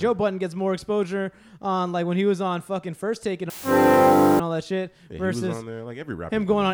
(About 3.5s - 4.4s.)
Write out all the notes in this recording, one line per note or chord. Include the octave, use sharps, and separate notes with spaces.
G2 D3 F3 C4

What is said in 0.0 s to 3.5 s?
Joe Budden gets more exposure on like when he was on fucking First Take and